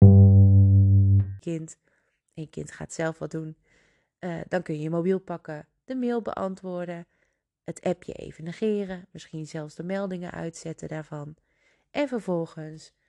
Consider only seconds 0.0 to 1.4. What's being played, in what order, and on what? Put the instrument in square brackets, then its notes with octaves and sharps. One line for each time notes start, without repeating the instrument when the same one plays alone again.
[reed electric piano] G2